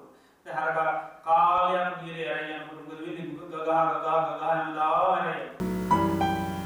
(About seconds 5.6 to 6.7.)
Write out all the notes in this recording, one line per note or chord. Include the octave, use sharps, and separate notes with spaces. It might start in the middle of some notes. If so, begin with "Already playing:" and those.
Already playing: B1 A2 F#3 B3
F#2 E3 G3 B5
G5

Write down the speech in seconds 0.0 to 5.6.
හරක කාලයක් ගිර අයන පුටුකද වෙන්න ගගහ ගගහ ගගහ හමදාවනය